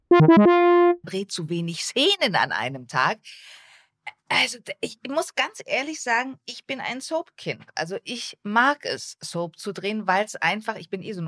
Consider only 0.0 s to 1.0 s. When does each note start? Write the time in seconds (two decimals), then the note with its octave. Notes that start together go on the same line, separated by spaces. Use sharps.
0.11 F4
0.20 D#3
0.28 E4
0.37 G#3
0.45 F4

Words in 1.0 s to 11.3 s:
dreht zu wenig Szenen an einem Tag. Also ich muss ganz ehrlich sagen, ich bin ein Soap-Kind. Also ich mag es, Soap zu drehen, weil es einfach, ich bin eh so ein